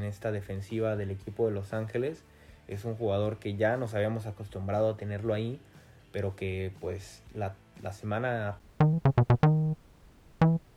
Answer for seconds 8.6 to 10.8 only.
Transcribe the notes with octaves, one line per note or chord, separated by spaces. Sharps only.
D#3
E3
C#3
B2
B2
D#3
E3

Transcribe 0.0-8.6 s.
esta defensiva del equipo de Los Ángeles. Es un jugador que ya nos habíamos acostumbrado a tenerlo ahí, pero que pues la, la semana